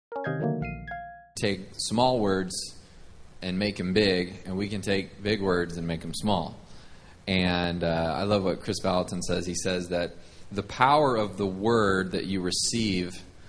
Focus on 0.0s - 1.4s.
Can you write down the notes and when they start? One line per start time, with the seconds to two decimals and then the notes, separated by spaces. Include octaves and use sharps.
0.12 C#4 A#4
0.24 C3 D#3 D#5 F5 G6 G#6
0.40 D3 D#3 F#3 A3 A#3
0.61 A#1 F5 C7 D#7
0.87 F5 G#6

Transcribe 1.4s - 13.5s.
take small words and make them big, and we can take big words and make them small. And uh, I love what Kris Vallotton says. He says that the power of the word that you receive